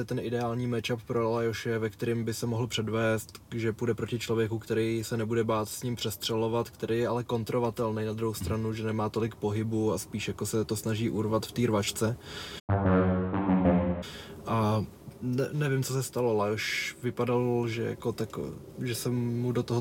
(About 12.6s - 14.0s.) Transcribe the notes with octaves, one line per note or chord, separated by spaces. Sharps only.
G2
F#2
G2
F#2
F2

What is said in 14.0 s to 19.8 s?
A ne, nevím, co se stalo, Lajoš vypadal, že, jako tako, že se mu do toho